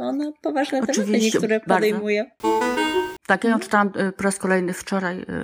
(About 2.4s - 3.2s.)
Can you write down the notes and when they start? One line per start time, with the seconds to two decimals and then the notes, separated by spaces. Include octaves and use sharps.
2.43 A3 E4
2.61 B3
2.76 D#4 G#4
2.93 F#4